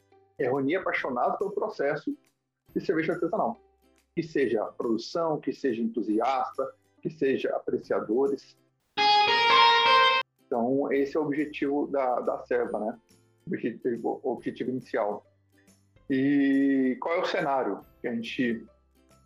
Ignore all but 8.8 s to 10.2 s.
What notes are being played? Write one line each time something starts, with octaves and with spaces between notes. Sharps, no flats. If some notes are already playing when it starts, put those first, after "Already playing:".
G#4
A#4
C5
A#4
C5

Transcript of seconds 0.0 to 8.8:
É reunir apaixonados pelo processo de cerveja artesanal. que seja produção, que seja entusiasta, que seja apreciadores.